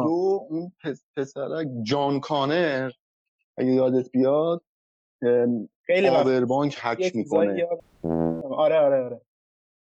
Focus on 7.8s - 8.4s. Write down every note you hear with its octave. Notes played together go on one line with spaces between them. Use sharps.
E2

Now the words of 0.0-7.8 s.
دو اون پس- پسرک جان کانر اگه یادت بیاد خیلی عابربانک چیزایی می‌کنه.